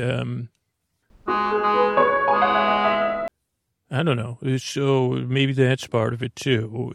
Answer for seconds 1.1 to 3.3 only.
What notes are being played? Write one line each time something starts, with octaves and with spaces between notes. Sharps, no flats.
G#3 F#4
G#4
G#3
B4
C#5
G#3 G#5
F#5
E5
D#5
E5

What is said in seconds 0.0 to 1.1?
Um,